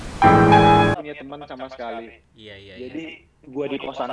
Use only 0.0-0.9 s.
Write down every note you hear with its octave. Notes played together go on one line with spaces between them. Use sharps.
A#1 A2 E3 G#3 G5
G#5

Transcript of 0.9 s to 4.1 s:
punya teman sama sekali Iya iya. jadi gue di kosan